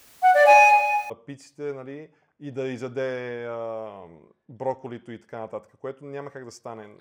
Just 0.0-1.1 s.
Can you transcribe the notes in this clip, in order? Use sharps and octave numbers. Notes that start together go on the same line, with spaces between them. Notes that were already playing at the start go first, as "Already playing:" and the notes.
F#5
D5
G#5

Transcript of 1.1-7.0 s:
пиците, нали, и да изяде а, броколито и така нататък, което няма как да стане.